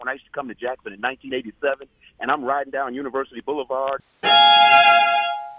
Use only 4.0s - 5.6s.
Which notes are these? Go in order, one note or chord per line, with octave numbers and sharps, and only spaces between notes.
F5 G#5